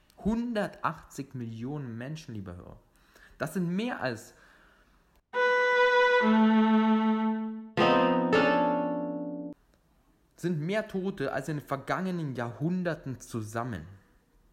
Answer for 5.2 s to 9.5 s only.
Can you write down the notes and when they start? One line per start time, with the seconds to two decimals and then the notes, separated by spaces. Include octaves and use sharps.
5.35 B4
6.23 A3
7.77 F3 B3 C4 D#4
8.33 C#4 D4 A4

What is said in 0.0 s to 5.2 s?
180 Millionen Menschen, lieber Hörer. Das sind mehr als